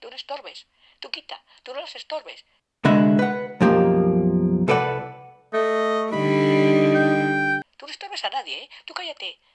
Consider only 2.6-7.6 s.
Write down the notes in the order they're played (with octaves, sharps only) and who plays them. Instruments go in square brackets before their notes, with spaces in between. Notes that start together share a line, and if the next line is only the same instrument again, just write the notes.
[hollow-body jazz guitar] C2 D3 G#3 F#4 E5 B5
B4 F#5
B1 F#2 F3 A#3 G4
C2 A4 B4 D5 F#5
[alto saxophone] A3 [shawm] D#5
[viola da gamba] D3 G3 [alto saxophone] D#4 [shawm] B5
[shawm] G5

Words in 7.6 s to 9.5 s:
Tú no estorbes a nadie, ¿eh? Tú cállate.